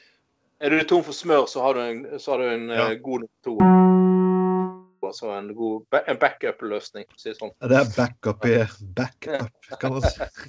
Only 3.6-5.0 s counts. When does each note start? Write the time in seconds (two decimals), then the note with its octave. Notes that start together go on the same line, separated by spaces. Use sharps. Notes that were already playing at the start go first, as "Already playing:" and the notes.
Already playing: F#3